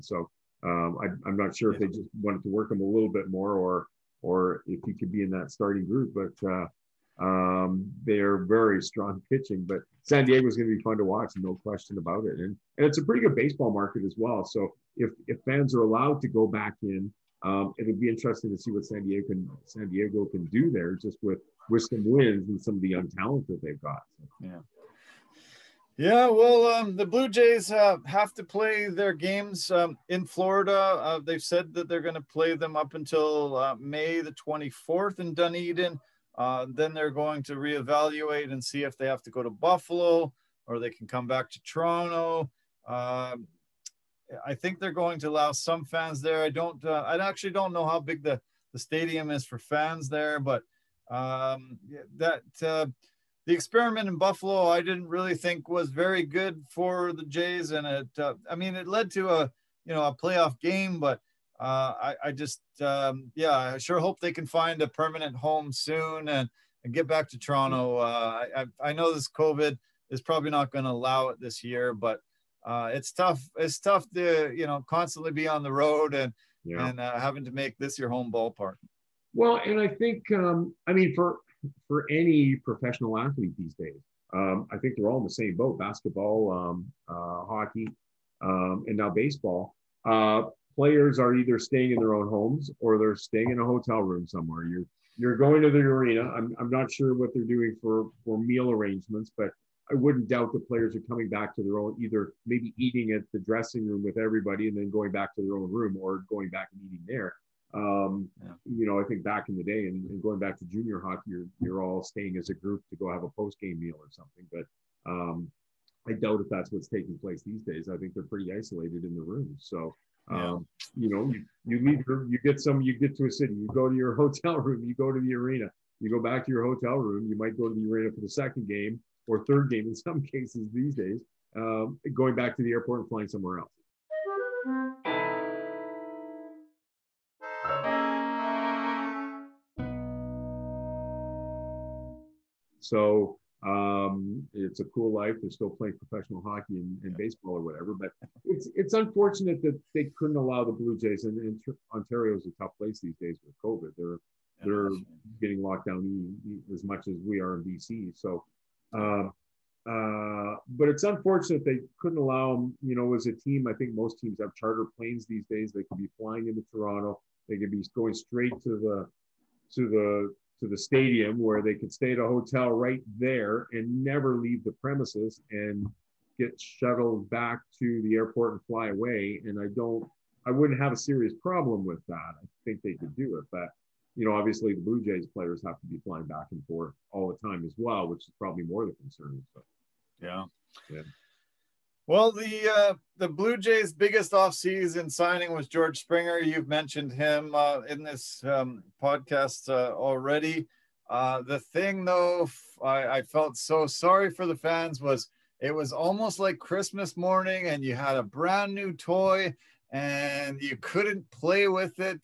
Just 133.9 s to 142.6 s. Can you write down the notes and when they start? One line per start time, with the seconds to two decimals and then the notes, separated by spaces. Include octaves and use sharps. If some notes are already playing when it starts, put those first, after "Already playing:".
134.11 D#5
134.25 G4
134.39 B4
134.51 B4
134.64 C4
135.05 D#4 E4 A4 B4 G5
137.42 D#4 A4 C5
137.64 C#3 C#5 E6
137.84 A#3 C#4 G#4 A4 D#5
138.37 A3 C#4 E5
139.78 B1 B3 D#4